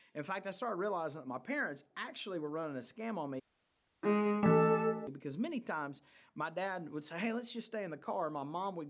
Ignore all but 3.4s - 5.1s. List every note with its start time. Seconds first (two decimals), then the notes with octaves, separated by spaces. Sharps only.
4.04 G#3
4.43 E3 A3 A4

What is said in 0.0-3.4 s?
In fact, I started realizing that my parents actually were running a scam on me